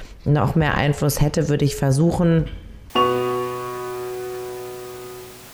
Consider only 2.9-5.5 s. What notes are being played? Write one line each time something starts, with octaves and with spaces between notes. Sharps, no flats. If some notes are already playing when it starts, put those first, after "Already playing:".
B2 B3 C#6 F7